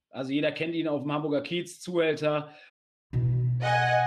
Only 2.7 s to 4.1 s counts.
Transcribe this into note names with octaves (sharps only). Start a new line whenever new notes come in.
B2 E4
D#5 F#5 G#5